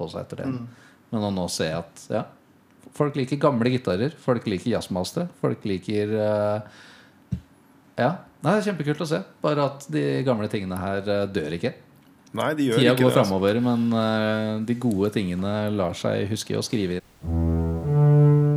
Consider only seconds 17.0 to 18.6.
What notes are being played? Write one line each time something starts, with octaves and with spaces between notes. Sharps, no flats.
E2
D3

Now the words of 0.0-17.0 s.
på seg etter det. Men å nå se at ja, folk liker gamle gitarer. Folk liker jazzmastere. Folk liker uh, Ja. Det er kjempekult å se. Bare at de gamle tingene her uh, dør ikke. Nei, de gjør Tida ikke går det. Altså. framover, men uh, de gode tingene lar seg huske og skrive